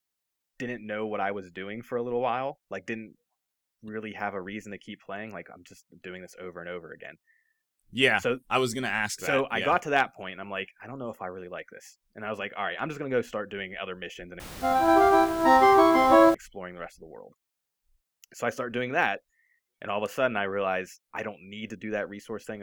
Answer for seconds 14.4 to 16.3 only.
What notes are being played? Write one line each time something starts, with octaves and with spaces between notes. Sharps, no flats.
C4 F5
G5
E4
G5
G4 F5
E4 G5
E4
C4 A#5
G4 C6
E4 C#6
C4 C6
E4 C#5